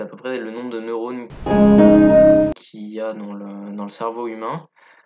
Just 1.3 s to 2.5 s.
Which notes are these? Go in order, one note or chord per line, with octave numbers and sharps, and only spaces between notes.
F2 C#3 G#3 G#4
D#4
D#4